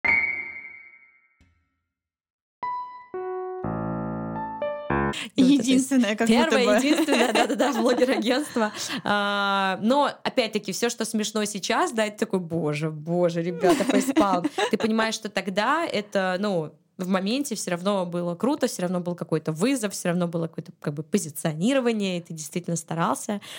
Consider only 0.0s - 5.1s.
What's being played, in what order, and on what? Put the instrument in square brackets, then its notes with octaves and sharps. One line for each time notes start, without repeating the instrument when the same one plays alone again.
[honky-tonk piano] C7 C#7
[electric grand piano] B5
F#4
A1
A5
D5
C#2